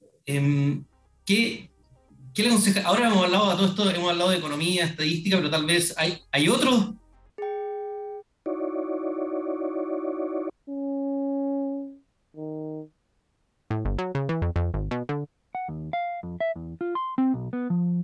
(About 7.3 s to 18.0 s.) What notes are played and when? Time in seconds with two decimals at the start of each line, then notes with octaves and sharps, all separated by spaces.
7.38 G#4 G5
8.46 D#4 E4 F#4 C#5 D5
10.69 C#4
12.36 D#3
13.71 A2
13.85 G1
13.98 F#3
14.15 C#3
14.29 E3
14.42 F2
14.56 F2
14.74 G#1
14.91 B2
15.09 D3
15.55 F#5
15.68 D#2
15.93 F5
16.23 F2
16.40 E5
16.56 E2
16.81 F4
16.95 C6
17.18 C4
17.34 B1
17.53 B3
17.70 F3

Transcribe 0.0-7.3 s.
em, ¿qué, ¿qué, le aconseja? Ahora hemos hablado de todo esto, hemos hablado de economía, estadística, pero tal vez hay, hay otros